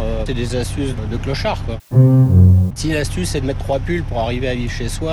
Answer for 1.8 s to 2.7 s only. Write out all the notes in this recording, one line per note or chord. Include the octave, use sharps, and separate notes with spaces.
C3
F#2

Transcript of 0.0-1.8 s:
Euh, c'est des astuces de clochard, quoi.